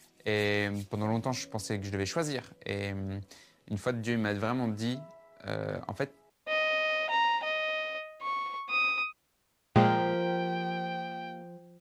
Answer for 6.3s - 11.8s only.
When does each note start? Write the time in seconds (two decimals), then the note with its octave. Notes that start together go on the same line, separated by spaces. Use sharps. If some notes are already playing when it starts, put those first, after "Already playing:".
6.48 D#5
7.10 A#5
7.44 D#5
8.22 C#6
8.70 D#6
9.76 A#2 F3 G#3 A#3 G4 A#4 G5